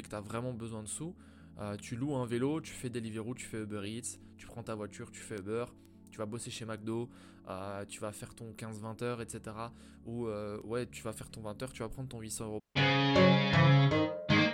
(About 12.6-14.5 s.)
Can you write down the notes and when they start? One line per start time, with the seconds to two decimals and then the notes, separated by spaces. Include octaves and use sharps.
12.76 C#3 B3
13.16 F#3
13.53 E3
13.91 D#3
14.30 D#3 G#3
14.37 A#3